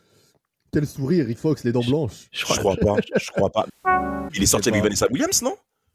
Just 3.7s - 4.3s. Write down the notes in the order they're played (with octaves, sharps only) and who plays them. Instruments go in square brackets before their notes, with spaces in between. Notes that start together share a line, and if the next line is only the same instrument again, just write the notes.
[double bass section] D2 D3 G3 C#4 [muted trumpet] F#4